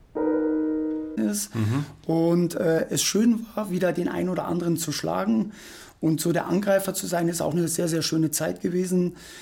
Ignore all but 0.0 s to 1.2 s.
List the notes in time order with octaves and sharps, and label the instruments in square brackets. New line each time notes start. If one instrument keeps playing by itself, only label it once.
[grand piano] D#4 A#4 B4